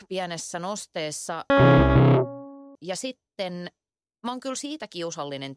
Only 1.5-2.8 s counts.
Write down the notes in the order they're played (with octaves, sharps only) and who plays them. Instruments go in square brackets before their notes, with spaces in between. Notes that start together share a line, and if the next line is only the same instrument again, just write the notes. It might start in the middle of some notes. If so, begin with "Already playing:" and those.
Already playing: [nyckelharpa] C#4
[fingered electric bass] C3 E3
C2
C3 E3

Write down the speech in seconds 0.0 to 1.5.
pienessä nosteessa.